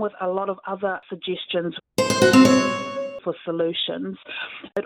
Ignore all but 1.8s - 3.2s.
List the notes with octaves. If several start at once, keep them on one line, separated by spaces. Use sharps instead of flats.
C5
C5
F#4
C4
C#5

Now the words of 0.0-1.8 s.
with a lot of other suggestions